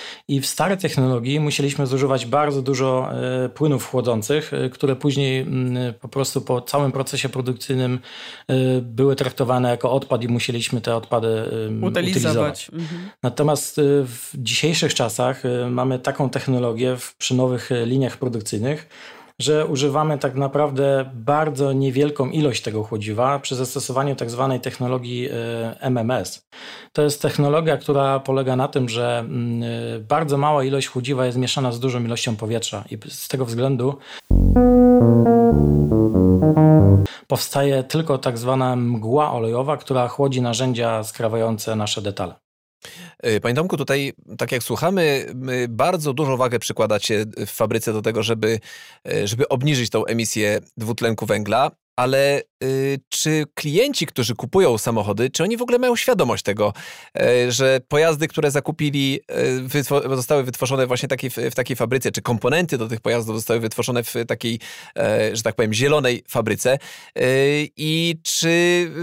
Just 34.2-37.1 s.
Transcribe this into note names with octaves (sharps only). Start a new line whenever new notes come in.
F#1
B3
A#2
A#3
D2
A2
F#2
D#3
D#3
G2